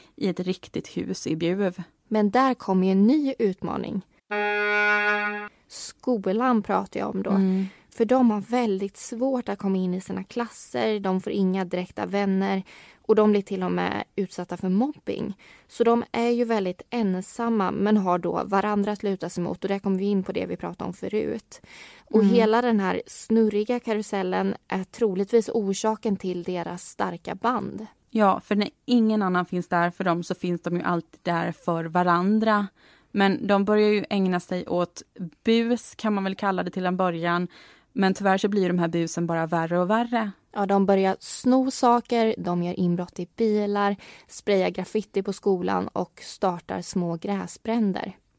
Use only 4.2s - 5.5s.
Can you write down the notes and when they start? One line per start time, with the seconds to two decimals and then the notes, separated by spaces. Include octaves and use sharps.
4.32 G#3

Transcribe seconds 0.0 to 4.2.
i ett riktigt hus i Bjuv. Men där kommer en ny utmaning.